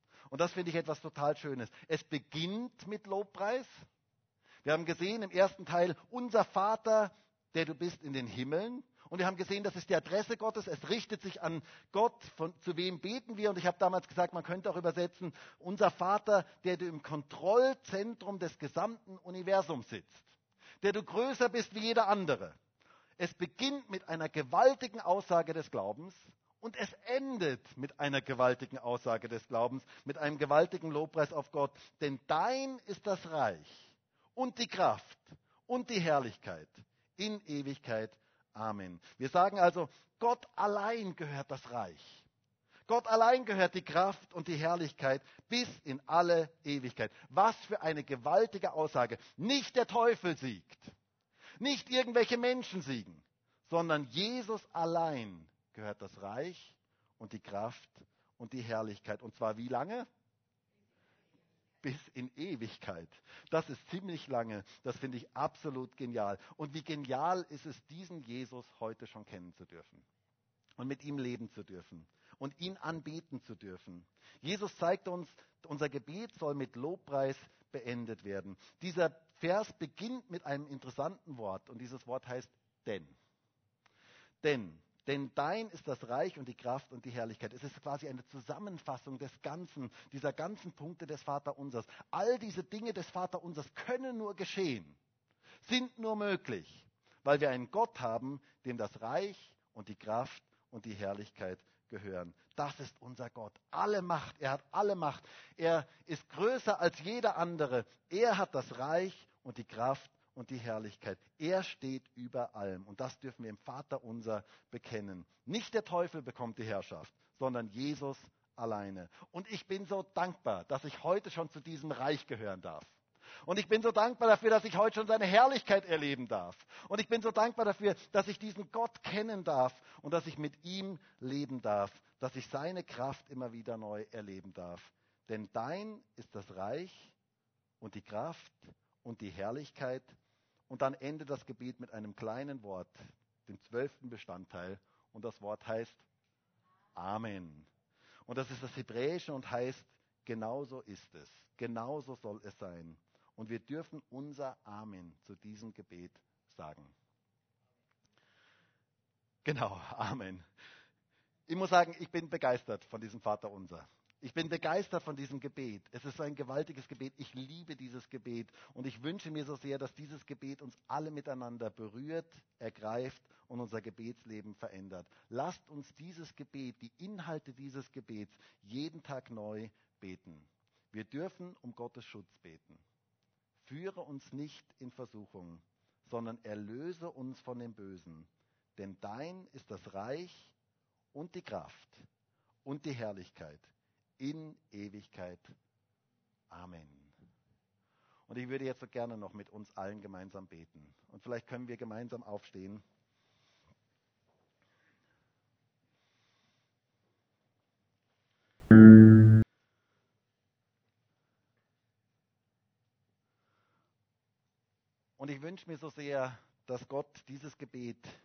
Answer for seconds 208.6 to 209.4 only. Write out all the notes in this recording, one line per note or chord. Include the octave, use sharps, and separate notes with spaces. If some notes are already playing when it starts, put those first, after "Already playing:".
A2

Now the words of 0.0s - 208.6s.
Und das finde ich etwas total Schönes. Es beginnt mit Lobpreis. Wir haben gesehen im ersten Teil, unser Vater, der du bist in den Himmeln. Und wir haben gesehen, das ist die Adresse Gottes. Es richtet sich an Gott. Von, zu wem beten wir? Und ich habe damals gesagt, man könnte auch übersetzen, unser Vater, der du im Kontrollzentrum des gesamten Universums sitzt. Der du größer bist wie jeder andere. Es beginnt mit einer gewaltigen Aussage des Glaubens. Und es endet mit einer gewaltigen Aussage des Glaubens, mit einem gewaltigen Lobpreis auf Gott. Denn dein ist das Reich und die Kraft und die Herrlichkeit in Ewigkeit. Amen. Wir sagen also, Gott allein gehört das Reich. Gott allein gehört die Kraft und die Herrlichkeit bis in alle Ewigkeit. Was für eine gewaltige Aussage. Nicht der Teufel siegt, nicht irgendwelche Menschen siegen, sondern Jesus allein gehört das Reich und die Kraft und die Herrlichkeit. Und zwar wie lange? bis in Ewigkeit. Das ist ziemlich lange. Das finde ich absolut genial. Und wie genial ist es, diesen Jesus heute schon kennen zu dürfen und mit ihm leben zu dürfen und ihn anbeten zu dürfen. Jesus zeigt uns, unser Gebet soll mit Lobpreis beendet werden. Dieser Vers beginnt mit einem interessanten Wort und dieses Wort heißt denn. Denn denn dein ist das Reich und die Kraft und die Herrlichkeit. Es ist quasi eine Zusammenfassung des Ganzen, dieser ganzen Punkte des Vaterunsers. All diese Dinge des Vaterunsers können nur geschehen, sind nur möglich, weil wir einen Gott haben, dem das Reich und die Kraft und die Herrlichkeit gehören. Das ist unser Gott. Alle Macht. Er hat alle Macht. Er ist größer als jeder andere. Er hat das Reich und die Kraft und die Herrlichkeit. Er steht über allem. Und das dürfen wir im Vater unser bekennen. Nicht der Teufel bekommt die Herrschaft, sondern Jesus alleine. Und ich bin so dankbar, dass ich heute schon zu diesem Reich gehören darf. Und ich bin so dankbar dafür, dass ich heute schon seine Herrlichkeit erleben darf. Und ich bin so dankbar dafür, dass ich diesen Gott kennen darf und dass ich mit ihm leben darf, dass ich seine Kraft immer wieder neu erleben darf. Denn dein ist das Reich und die Kraft und die Herrlichkeit und dann endet das Gebet mit einem kleinen Wort, dem zwölften Bestandteil. Und das Wort heißt Amen. Und das ist das Hebräische und heißt, genauso ist es. Genauso soll es sein. Und wir dürfen unser Amen zu diesem Gebet sagen. Genau, Amen. Ich muss sagen, ich bin begeistert von diesem Vater unser. Ich bin begeistert von diesem Gebet. Es ist ein gewaltiges Gebet. Ich liebe dieses Gebet. Und ich wünsche mir so sehr, dass dieses Gebet uns alle miteinander berührt, ergreift und unser Gebetsleben verändert. Lasst uns dieses Gebet, die Inhalte dieses Gebets jeden Tag neu beten. Wir dürfen um Gottes Schutz beten. Führe uns nicht in Versuchung, sondern erlöse uns von dem Bösen. Denn dein ist das Reich und die Kraft und die Herrlichkeit in Ewigkeit. Amen. Und ich würde jetzt so gerne noch mit uns allen gemeinsam beten. Und vielleicht können wir gemeinsam aufstehen.